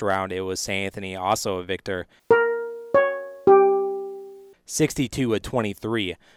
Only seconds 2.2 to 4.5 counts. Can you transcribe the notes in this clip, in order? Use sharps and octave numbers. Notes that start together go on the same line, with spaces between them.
A#4
C#5
G4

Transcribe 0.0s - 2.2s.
round, it was St. Anthony, also a victor.